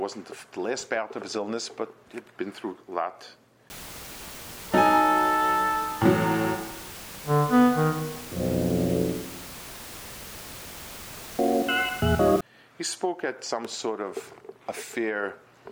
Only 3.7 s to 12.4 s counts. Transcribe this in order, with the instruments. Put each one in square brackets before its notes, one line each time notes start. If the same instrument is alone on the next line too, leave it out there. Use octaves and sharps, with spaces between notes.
[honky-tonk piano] F#3 [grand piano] D#4 G#5 [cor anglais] A4
[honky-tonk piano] A2 E3 F#3
[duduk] D3
B3
D#3
[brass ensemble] B1 F2
[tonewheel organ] A#3 C#4 F4 F#4
F#5 C6 E6 F#6
E2 A#2 G#4 E5 F#6
G3 D#4 F4 C#5 D#5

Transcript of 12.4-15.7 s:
He spoke at some sort of affair